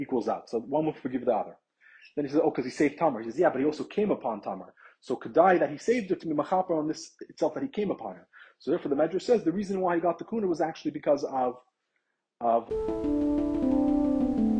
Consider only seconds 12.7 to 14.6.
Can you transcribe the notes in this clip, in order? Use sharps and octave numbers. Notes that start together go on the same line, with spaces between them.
A4
E4
D4
D4
E4
E4
C4
D4
D4
C4
B3
A3